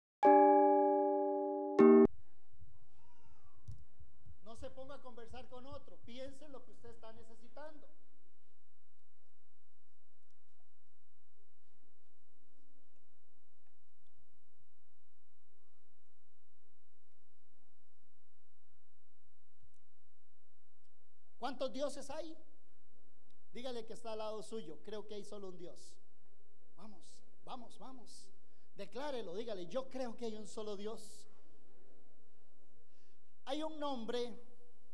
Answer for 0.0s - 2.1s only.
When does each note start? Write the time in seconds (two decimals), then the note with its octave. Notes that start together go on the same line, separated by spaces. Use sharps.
0.23 D4 G4 D5 G#5
1.79 A#3 D#4 G4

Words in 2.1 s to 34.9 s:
No se ponga a conversar con otro, piense en lo que usted está necesitando. ¿Cuántos dioses hay? Dígale que está al lado suyo. Creo que hay solo un Dios. Vamos, vamos, vamos. Declárelo, dígale, yo creo que hay un solo Dios. Hay un nombre